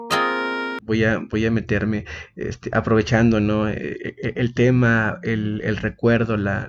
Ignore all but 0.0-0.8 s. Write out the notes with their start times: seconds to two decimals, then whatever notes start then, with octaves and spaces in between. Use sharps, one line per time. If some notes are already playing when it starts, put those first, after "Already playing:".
Already playing: A#3
0.11 C4 F4 G#4 A#4 D#5